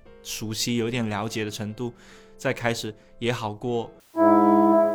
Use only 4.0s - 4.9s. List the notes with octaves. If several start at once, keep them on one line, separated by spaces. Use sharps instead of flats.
G#2 E4